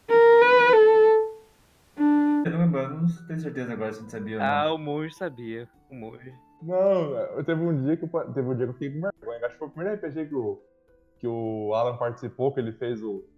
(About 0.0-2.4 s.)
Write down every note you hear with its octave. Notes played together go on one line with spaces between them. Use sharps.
A#4
B4
A4
D4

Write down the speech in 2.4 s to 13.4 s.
Eu não lembro. Eu não tenho certeza agora se a gente sabia ou não. Ah, o monge sabia. O monge. Não, eu- teve um dia que eu, teve um dia que eu fiquei com vergonha. Acho que foi o primeiro RPG que o, que o Alan participou, que ele fez o.